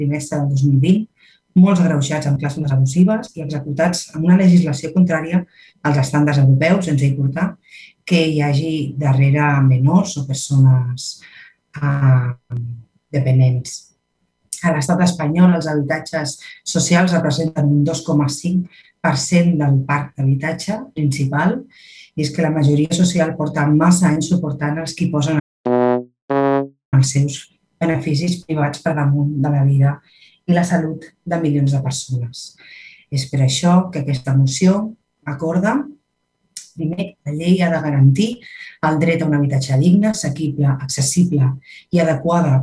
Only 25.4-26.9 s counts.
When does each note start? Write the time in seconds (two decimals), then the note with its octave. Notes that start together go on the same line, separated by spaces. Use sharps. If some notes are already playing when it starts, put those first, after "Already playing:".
25.66 B2
26.30 C#3